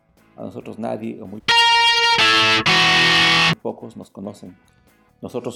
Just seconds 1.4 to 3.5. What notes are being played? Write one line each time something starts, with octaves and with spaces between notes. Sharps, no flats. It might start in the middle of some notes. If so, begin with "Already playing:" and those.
A#4 A#5
A3 E4
E3 F#4